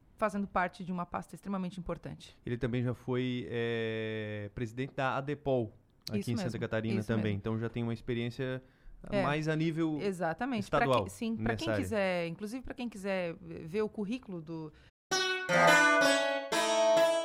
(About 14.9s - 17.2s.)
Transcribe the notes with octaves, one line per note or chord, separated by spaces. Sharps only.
F#4
E2 F3
D4 E4 B4
C#4 C#5
A3 D#4 E4
E4